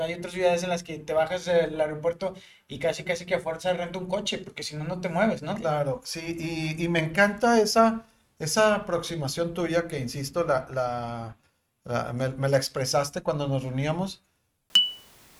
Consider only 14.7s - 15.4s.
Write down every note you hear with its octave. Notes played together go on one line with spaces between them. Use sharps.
F#7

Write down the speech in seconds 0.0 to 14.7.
Hay otras ciudades en las que te bajas del aeropuerto y casi casi que a fuerza renta un coche, porque si no, no te mueves, ¿no? Claro, sí, y, me encanta esa, esa aproximación tuya que, insisto, la me, la expresaste cuando nos reuníamos,